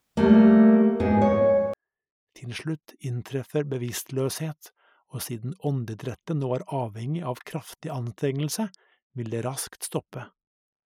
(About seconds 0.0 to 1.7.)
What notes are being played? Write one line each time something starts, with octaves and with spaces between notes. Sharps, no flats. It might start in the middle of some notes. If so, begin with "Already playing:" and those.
G3 A3 A#3
G#2 B3 G#4
C#5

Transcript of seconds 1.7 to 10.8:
Til slutt inntreffer bevisstløshet, og siden åndedrettet nå er avhengig av kraftig anstrengelse, vil det raskt stoppe.